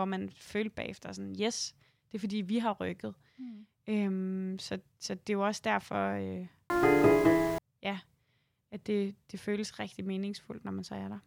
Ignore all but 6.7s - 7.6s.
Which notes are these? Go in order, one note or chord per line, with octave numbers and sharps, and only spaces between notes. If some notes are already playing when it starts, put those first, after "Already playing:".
Already playing: D4 F4
D3 G#4
E3 G#4
E3